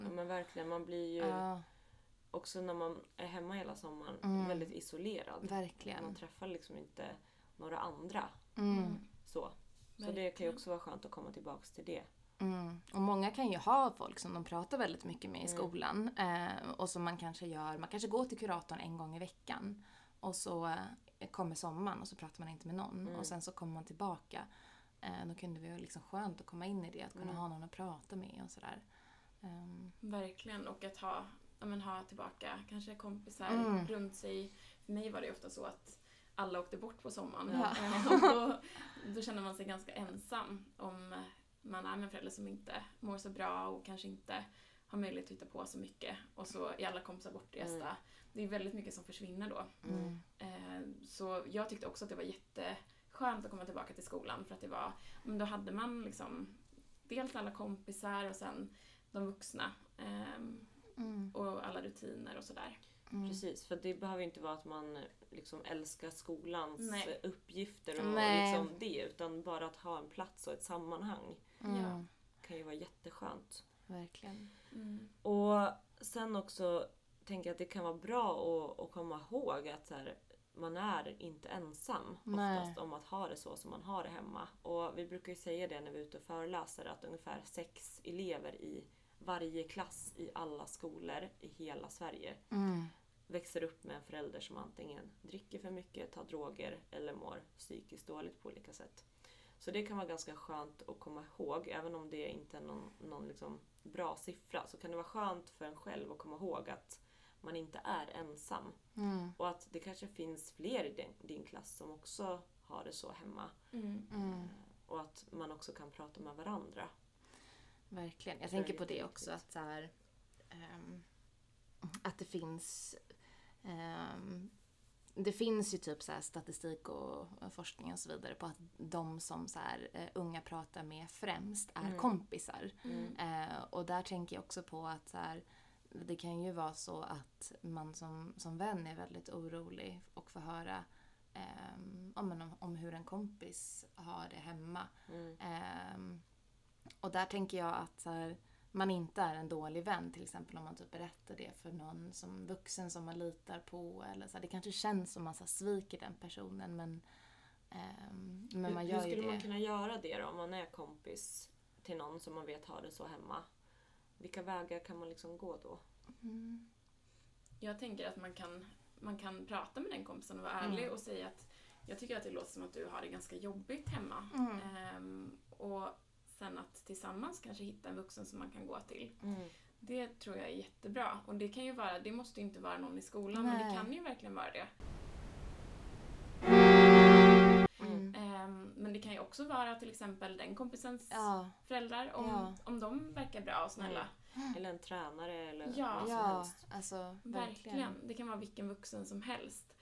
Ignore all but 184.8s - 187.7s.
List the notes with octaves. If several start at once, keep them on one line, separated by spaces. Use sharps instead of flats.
F#3 A#3 G4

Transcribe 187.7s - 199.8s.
Mm. Ehm, men det kan ju också vara till exempel den kompisens Ja, föräldrar, om, Ja. om de verkar bra och snälla. Eller en tränare eller Ja. vad som ja helst. alltså verkligen. Verkligen. Det kan vara vilken vuxen som helst.